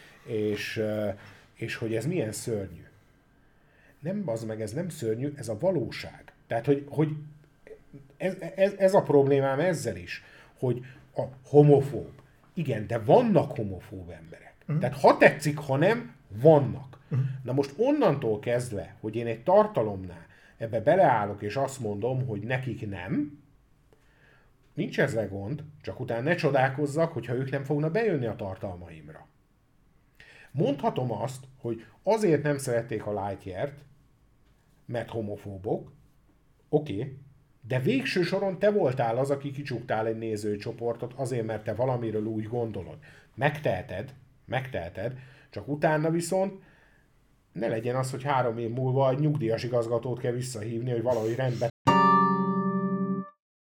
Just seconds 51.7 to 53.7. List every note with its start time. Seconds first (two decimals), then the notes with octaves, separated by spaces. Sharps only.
51.87 C#3 F#3 G3 D5 A#5 D6